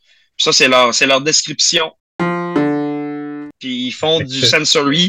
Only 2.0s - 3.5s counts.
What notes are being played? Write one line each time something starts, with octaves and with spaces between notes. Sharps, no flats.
F3
D3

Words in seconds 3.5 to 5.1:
Puis ils font du sensory.